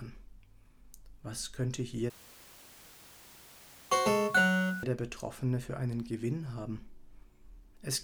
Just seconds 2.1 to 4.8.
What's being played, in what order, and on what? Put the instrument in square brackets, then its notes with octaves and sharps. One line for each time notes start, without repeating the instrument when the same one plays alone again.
[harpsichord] F#4 C5 [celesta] C#6
[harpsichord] G#3 A4
[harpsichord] F#3 F#5 [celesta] F#6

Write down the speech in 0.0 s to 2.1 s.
an. Was könnte hier